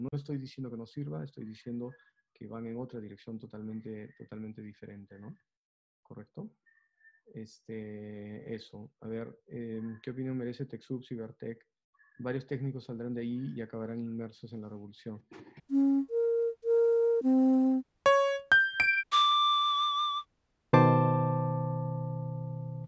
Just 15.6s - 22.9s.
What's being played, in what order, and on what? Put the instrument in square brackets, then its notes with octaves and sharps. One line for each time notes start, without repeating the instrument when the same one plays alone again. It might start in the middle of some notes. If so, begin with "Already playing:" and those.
[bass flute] C#4
A#4
A#4
C4
[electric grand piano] C#5
G6
D7
[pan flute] D6
[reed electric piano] B2 D#3 C5 A5 D6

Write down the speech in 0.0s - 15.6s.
No estoy diciendo que no sirva, estoy diciendo que van en otra dirección totalmente, totalmente diferente, ¿no? ¿Correcto? Este, eso. A ver, em, ¿qué opinión merece TechSoup, Cybertech? Varios técnicos saldrán de ahí y acabarán inmersos en la revolución.